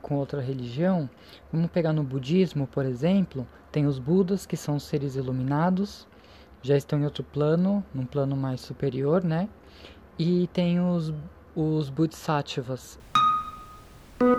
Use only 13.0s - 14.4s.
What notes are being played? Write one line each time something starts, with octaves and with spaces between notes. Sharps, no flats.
D#6
B3